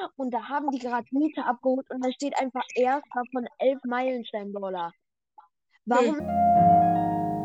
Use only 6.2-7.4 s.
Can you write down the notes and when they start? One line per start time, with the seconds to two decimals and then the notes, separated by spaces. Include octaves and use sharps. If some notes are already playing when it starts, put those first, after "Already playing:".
Already playing: F2 F3 G#3 C#4 C#5 D#5
6.28 F5
6.55 G#1 G#2 F3 A#3 F5
6.68 F#5
6.82 G#5
6.95 A#5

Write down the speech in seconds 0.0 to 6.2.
Und da haben die gerade Miete abgeholt und da steht einfach erster von 11 Meilenstein-Brawler. Warum Hm.